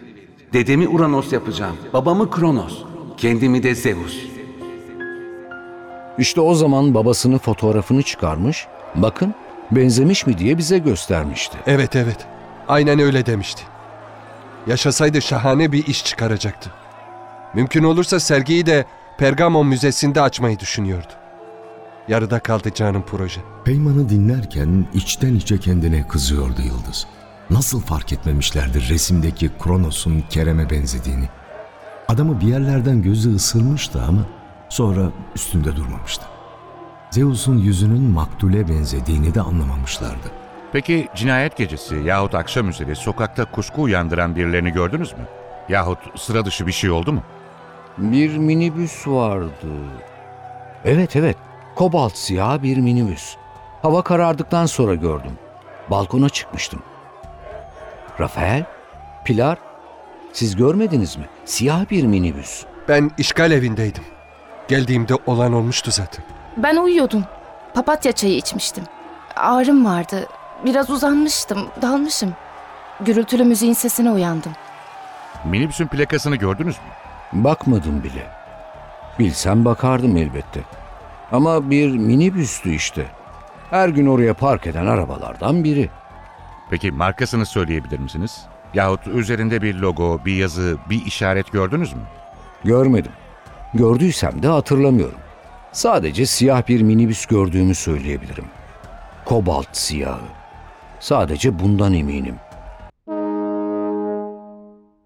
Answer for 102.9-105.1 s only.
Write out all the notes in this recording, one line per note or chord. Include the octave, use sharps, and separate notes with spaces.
G#3 D#4